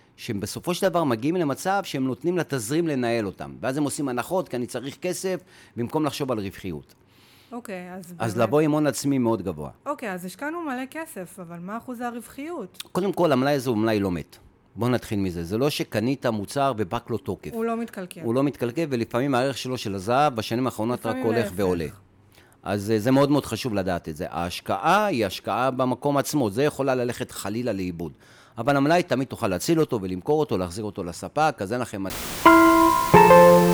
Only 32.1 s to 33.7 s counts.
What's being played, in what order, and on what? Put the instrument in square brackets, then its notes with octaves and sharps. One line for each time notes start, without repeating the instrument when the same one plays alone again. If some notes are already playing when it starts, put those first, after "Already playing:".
[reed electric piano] E4 [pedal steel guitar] B5 C6 F6
[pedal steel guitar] F3 A4 A5 [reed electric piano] G#4 A#5
[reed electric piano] C5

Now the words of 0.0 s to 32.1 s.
שהם בסופו של דבר מגיעים למצב שהם נותנים לתזרים לנהל אותם, ואז הם עושים הנחות כי אני צריך כסף, במקום לחשוב על רווחיות. אוקיי, אז... אז באמת- לבוא עם הון עצמי מאוד גבוה. אוקיי, אז השקענו מלא כסף, אבל מה אחוז הרווחיות? קודם כל, המלאי הזה הוא מלאי לא מת. בואו נתחיל מזה. זה לא שקנית מוצר ופק לו תוקף. הוא לא מתקלקל. הוא לא מתקלקל, ולפעמים הערך שלו של הזהב בשנים האחרונות רק הולך להפך. ועולה. אז אה, זה מאוד מאוד חשוב לדעת את זה. ההשקעה היא השקעה במקום עצמו, זה יכולה ללכת חלילה לאיבוד. אבל המלאי תמיד תוכל להציל אותו ולמכור אותו, להחזיר אותו לספק, אז אין לכם מה